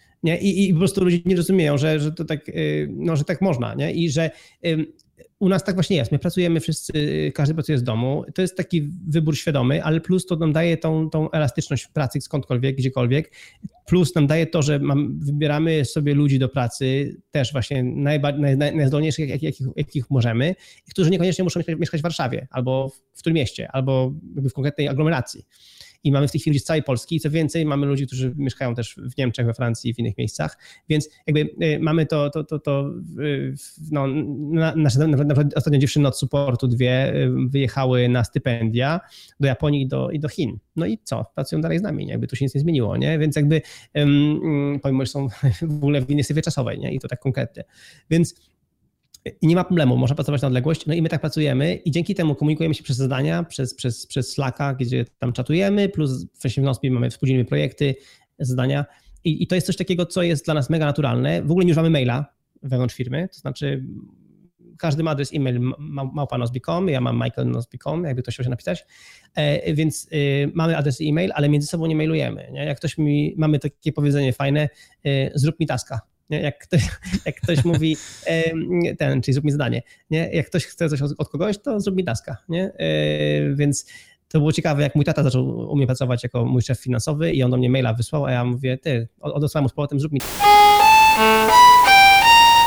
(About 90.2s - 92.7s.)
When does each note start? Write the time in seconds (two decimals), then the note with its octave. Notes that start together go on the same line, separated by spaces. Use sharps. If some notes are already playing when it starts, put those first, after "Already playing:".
90.42 G#4
90.81 A5
91.18 A3
91.50 B5
91.85 G5
92.24 A#5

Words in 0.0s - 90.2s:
Nie? I, I po prostu ludzie nie rozumieją, że, że to tak, y, no, że tak można, nie? I że u nas tak właśnie jest. My pracujemy wszyscy, każdy pracuje z domu. To jest taki wybór świadomy, ale plus to nam daje tą, tą elastyczność w pracy skądkolwiek, gdziekolwiek. Plus nam daje to, że mam, wybieramy sobie ludzi do pracy, też właśnie najba, naj, najzdolniejszych, jak, jakich, jakich możemy, którzy niekoniecznie muszą mieszkać w Warszawie, albo w, w mieście, albo w konkretnej aglomeracji i mamy w tej chwili ludzi z całej Polski co więcej, mamy ludzi, którzy mieszkają też w Niemczech, we Francji i w innych miejscach, więc jakby y, mamy to, to, to, to no, nasze na, na, ostatnio dziewczyny od supportu dwie y, wyjechały na stypendia do Japonii i do, i do Chin. No i co? Pracują dalej z nami, nie? jakby tu się nic nie zmieniło, nie? Więc jakby um, pomimo, że są w ogóle w innej strefie czasowej, nie? I to tak konkretnie. Więc i nie ma problemu, można pracować na odległość, no i my tak pracujemy i dzięki temu komunikujemy się przez zadania, przez, przez, przez Slacka, gdzie tam czatujemy, plus w Nozbi mamy współdzielimy projekty, zadania I, i to jest coś takiego, co jest dla nas mega naturalne. W ogóle nie używamy maila wewnątrz firmy, to znaczy każdy ma adres e-mail małpanosbi.com, ja mam michaelnosbi.com, jakby ktoś chciał się napisać, e, więc y, mamy adres e-mail, ale między sobą nie mailujemy. Nie? Jak ktoś mi, mamy takie powiedzenie fajne, y, zrób mi taska, nie? Jak, ktoś, jak ktoś mówi, ten, czyli zrób mi zadanie, nie? jak ktoś chce coś od, kogoś, to zrób mi taska. Nie? E, więc to było ciekawe, jak mój tata zaczął u mnie pracować jako mój szef finansowy i on do mnie maila wysłał, a ja mówię, ty, odesłałem mu z powrotem, zrób mi